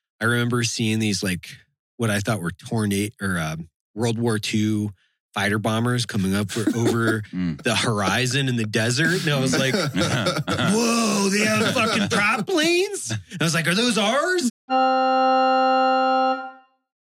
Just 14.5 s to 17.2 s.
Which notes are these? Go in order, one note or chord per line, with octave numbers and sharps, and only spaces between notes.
C4 F6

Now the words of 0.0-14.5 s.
I remember seeing these, like what I thought were tornado or um, World War II fighter bombers coming up for, over Mm. the horizon in the desert. And I was like, whoa, they have fucking prop planes. I was like, are those ours?